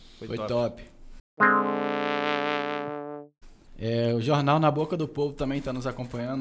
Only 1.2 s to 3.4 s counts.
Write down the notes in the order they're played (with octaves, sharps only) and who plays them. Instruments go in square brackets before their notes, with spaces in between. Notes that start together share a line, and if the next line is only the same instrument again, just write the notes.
[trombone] D3 [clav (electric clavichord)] G#3 C4